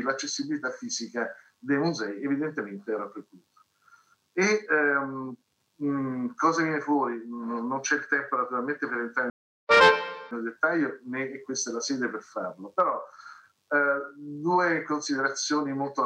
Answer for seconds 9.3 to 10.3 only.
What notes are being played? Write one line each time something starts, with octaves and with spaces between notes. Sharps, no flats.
A#4 D5
A4 C5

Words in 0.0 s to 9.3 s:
l'accessibilità fisica dei musei evidentemente era preclusa. E ehm, mh, cosa viene fuori? Non c'è il tempo naturalmente per entrare